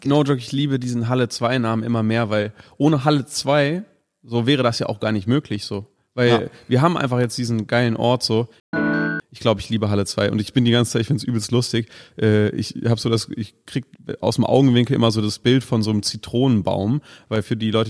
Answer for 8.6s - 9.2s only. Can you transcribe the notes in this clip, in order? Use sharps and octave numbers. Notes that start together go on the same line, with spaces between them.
E3 A3 D4 F#6
G6